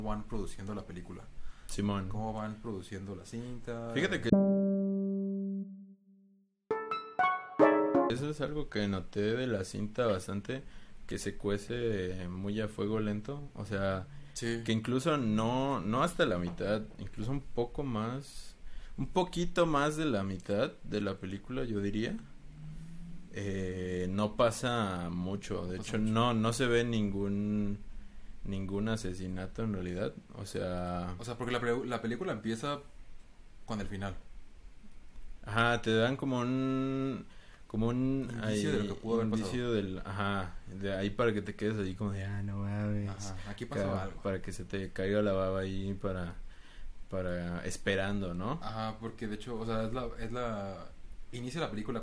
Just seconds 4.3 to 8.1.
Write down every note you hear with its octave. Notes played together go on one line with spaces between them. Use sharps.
G3
A4
E6
F#5 C#6
D#4 G#4 A4 C#5 D5 E5
C#4 F4